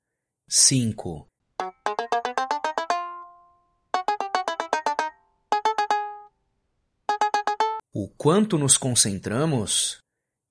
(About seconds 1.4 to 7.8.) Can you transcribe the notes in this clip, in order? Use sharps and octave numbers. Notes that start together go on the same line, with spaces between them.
F#3
G#3
A#3
A#3
B3
C4
D4
D#4
E4
F4
F#4
G#4
G4
F#4
E4
E4
D#4
D4
D#4
G#4
A4
G#4
G#4
G#4
G#4
G#4
G#4
A4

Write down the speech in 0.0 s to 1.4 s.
5.